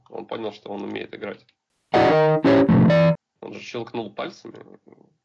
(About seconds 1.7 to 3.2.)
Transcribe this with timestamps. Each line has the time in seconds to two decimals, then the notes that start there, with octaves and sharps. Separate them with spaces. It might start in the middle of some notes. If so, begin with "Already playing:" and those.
1.94 E4 F#4 G#4 D5 D#5 F#5
2.09 D#4 A#4 D#5
2.44 C#4 E4 G4 C5 C#5
2.69 B2 D3 E3 F3 A3
2.88 E3 D5